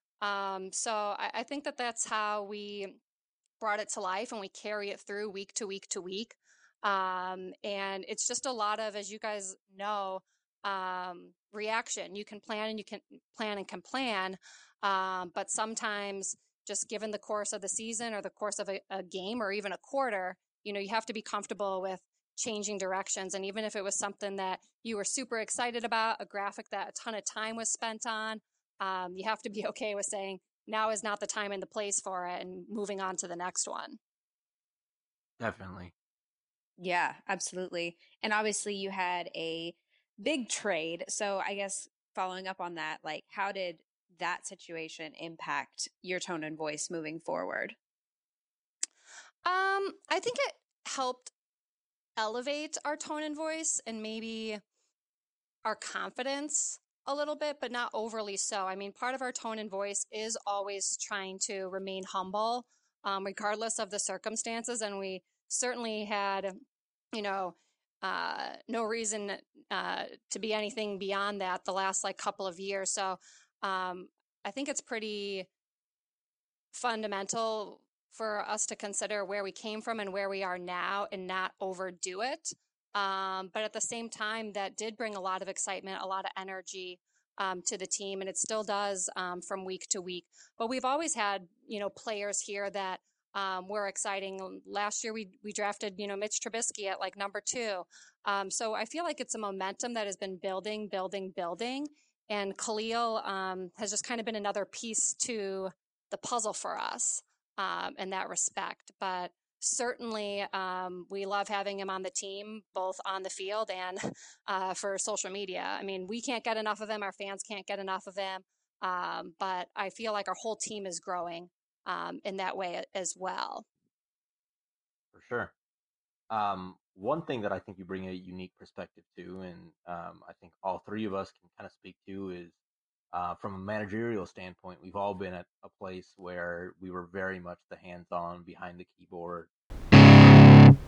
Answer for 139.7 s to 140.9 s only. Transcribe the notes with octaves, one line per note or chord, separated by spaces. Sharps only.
G#2 C#3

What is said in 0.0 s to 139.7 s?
Um, so I, I, think that that's how we brought it to life and we carry it through week to week to week. Um, and it's just a lot of as you guys know um, reaction. You can plan and you can plan and can plan um, but sometimes just given the course of the season or the course of a, a game or even a quarter, you know, you have to be comfortable with changing directions. And even if it was something that you were super excited about, a graphic that a ton of time was spent on, um, you have to be okay with saying, now is not the time and the place for it and moving on to the next one. Definitely. Yeah, absolutely. And obviously, you had a big trade. So, I guess following up on that, like, how did that situation impact your tone and voice moving forward? Um, I think it helped elevate our tone and voice and maybe our confidence a little bit, but not overly so. I mean, part of our tone and voice is always trying to remain humble, um, regardless of the circumstances. And we certainly had, you know, uh, no reason uh, to be anything beyond that the last like couple of years. So um, I think it's pretty fundamental for us to consider where we came from and where we are now and not overdo it. Um, but at the same time, that did bring a lot of excitement, a lot of energy um, to the team, and it still does um, from week to week. But we've always had, you know, players here that um, were exciting. Last year, we we drafted, you know, Mitch Trubisky at like number two. Um, so I feel like it's a momentum that has been building, building, building, and Khalil um, has just kind of been another piece to the puzzle for us um, in that respect. But certainly, um, we love having him on the team, both on the field and uh, for social media. I mean, we can't get enough of him. Our fans can't get enough of him. Um, but I feel like our whole team is growing um, in that way as well. For sure. Um, one thing that I think you bring a unique perspective to, and um, I think all three of us can kind of speak to, is uh, from a managerial standpoint, we've all been at a place where we were very much the hands-on, behind the keyboard